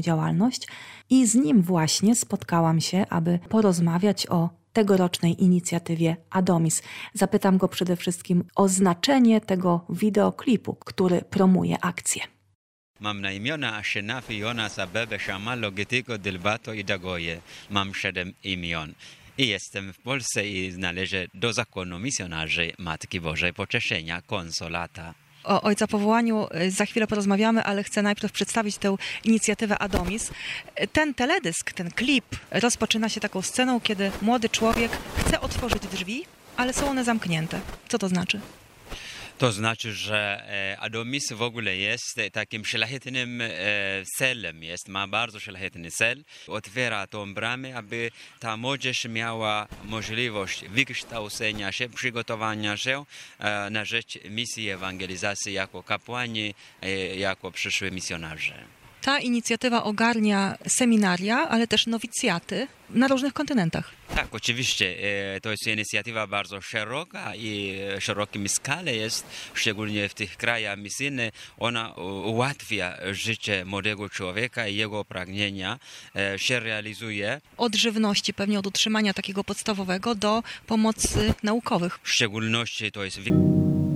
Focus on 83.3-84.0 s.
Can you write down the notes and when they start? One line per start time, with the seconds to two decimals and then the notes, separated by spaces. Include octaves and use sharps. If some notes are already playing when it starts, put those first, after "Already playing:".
Already playing: G1 F#2 D#3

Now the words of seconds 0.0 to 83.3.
działalność i z nim właśnie spotkałam się, aby porozmawiać o tegorocznej inicjatywie Adomis. Zapytam go przede wszystkim o znaczenie tego wideoklipu, który promuje akcję. Mam na imiona Ashenafi Jonas Abebe Shamalo Getiko Delbato i Dagoje. Mam siedem imion. I jestem w Polsce i należę do zakonu misjonarzy Matki Bożej Pocieszenia, konsolata o Ojca Powołaniu y, za chwilę porozmawiamy, ale chcę najpierw przedstawić tę inicjatywę Adomis. Ten teledysk, ten klip rozpoczyna się taką sceną, kiedy młody człowiek chce otworzyć drzwi, ale są one zamknięte. Co to znaczy? To znaczy, że e, Adomis w ogóle jest takim szlachetnym e, celem, jest, ma bardzo szlachetny cel. Otwiera tą bramę, aby ta młodzież miała możliwość wykształcenia się, przygotowania się e, na rzecz misji ewangelizacji jako kapłani, jako przyszłe misjonarze. Ta inicjatywa ogarnia seminaria, ale też nowicjaty na różnych kontynentach. Tak, oczywiście. e, To jest inicjatywa bardzo szeroka i szerokim skale jest, szczególnie w tych krajach misyjnych. Ona ułatwia życie młodego człowieka i jego pragnienia e, się realizuje. Od żywności, pewnie od utrzymania takiego podstawowego, do pomocy naukowych. W szczególności to jest